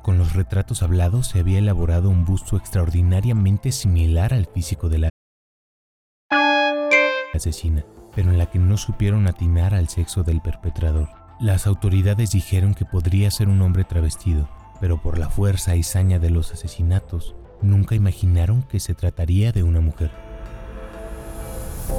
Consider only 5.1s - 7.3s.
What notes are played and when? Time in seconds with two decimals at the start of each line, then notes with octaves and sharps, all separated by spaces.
6.32 D4 G#5
6.91 C5 C7 D7